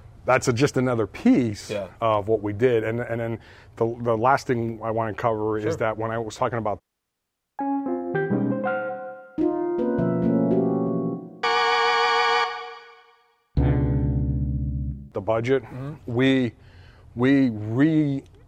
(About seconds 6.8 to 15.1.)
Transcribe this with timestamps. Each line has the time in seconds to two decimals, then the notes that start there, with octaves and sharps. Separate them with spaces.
7.59 C#4 G#5
7.86 C4 F4
8.14 D#3 G4 G6
8.30 B2 G3 G#3 B3 C#4 D#4
8.52 C5
8.64 C5 F#5 F6
9.38 D#4 F4
9.78 A#3 C4 C#4 B4
9.98 B2 D3 F3 E5
10.22 A3 A#3 C#4
10.51 F#4 G4
10.87 E3
11.43 A#4 F#5 G#5 C#6 D6
13.57 C#2 B2 D3